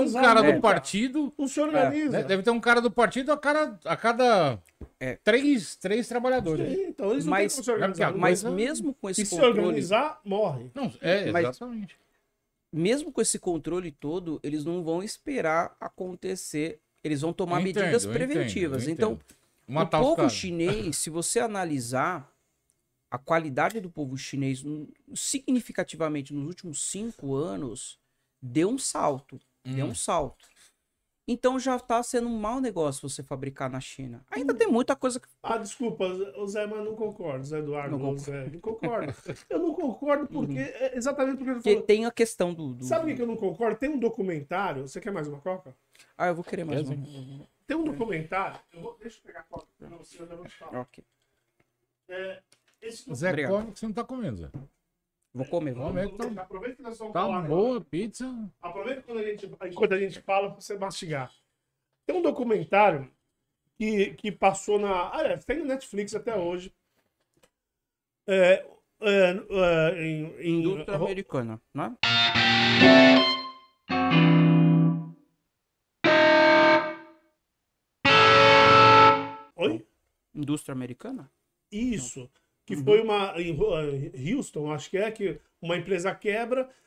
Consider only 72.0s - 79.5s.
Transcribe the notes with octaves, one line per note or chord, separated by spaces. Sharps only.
F4 A#5
A#2 G4
C4 D4 F#4 A4 E5
C6
F#2 C4 F#4
E3 C4 D4 F4 B4
E4 D#5
C#4 A4